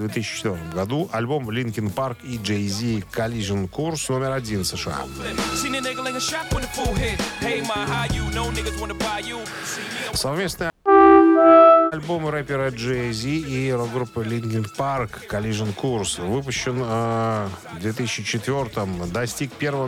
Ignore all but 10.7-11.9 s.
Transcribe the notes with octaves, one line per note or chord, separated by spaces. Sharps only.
E4 G4
E5